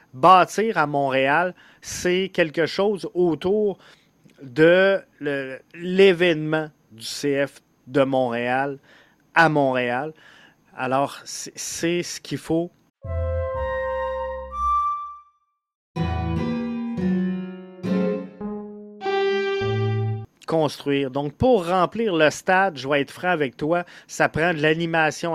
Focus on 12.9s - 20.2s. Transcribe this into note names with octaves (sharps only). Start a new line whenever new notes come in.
E2 C5 E5
C2 A#5
D6
E2 A2 E3 F#4 B4
A#3 G4 B4
F#3 F4
F#3 G#3 A3 C#4 A4 C5
G#3
G4
A2